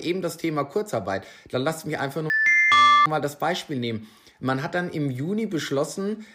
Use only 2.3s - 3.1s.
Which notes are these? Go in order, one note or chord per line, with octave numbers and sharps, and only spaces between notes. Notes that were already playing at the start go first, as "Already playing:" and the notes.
Already playing: A6
C7
D6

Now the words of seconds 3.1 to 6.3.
mal das Beispiel nehmen. Man hat dann im Juni beschlossen,